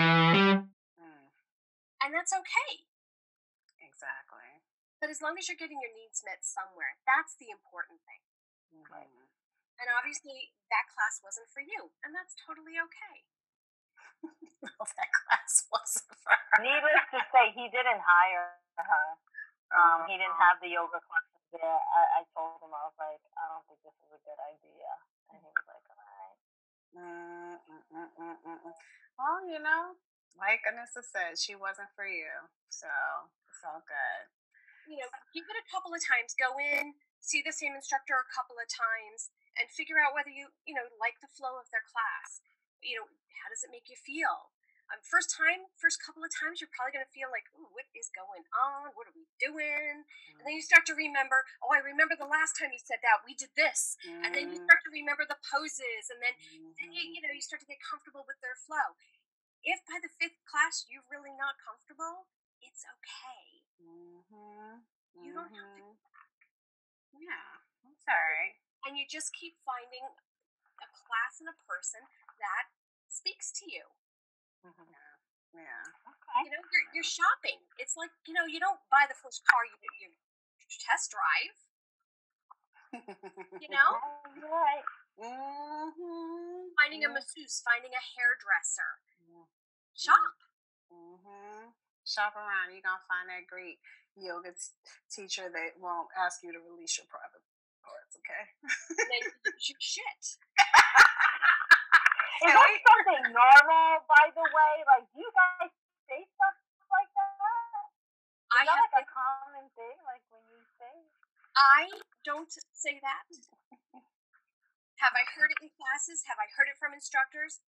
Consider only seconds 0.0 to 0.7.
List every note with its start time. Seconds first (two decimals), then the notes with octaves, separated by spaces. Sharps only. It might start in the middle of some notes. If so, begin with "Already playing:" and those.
Already playing: E3
0.34 G3